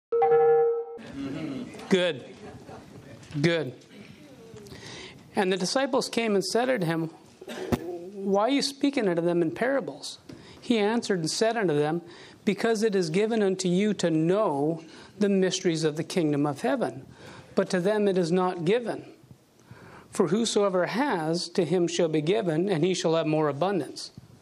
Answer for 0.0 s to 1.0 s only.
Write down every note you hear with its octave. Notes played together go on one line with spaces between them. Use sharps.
A#4
G5
A#4